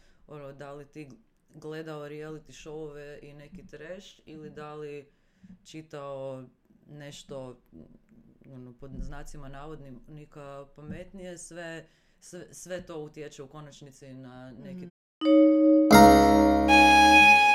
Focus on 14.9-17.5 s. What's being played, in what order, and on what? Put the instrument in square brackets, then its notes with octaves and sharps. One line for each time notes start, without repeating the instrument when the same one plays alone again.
[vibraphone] D#4 C#5
[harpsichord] C#2 F5 A#5
[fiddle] G#5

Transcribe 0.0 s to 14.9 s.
ono, da li ti gledao reality showove i neki trash ili da li čitao nešto ono, pod znacima navodnika pametnije, sve, sve, sve, to utječe u konačnici na neki mm.